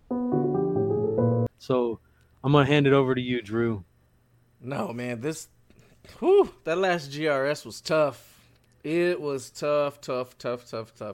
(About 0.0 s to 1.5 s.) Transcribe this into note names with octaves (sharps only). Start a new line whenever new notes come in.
B3
D3 F#4
F#4
F3 G4
A2 G4
G#4
A2
A4
A#2 B4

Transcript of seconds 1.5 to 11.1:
So I'm gonna hand it over to you, Drew. No, man, this whew, that last GRS was tough. It was tough, tough, tough, tough, tough.